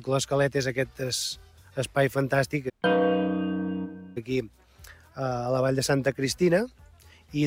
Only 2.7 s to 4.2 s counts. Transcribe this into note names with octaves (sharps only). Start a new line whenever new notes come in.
F#2 D#4 B4 F5 G6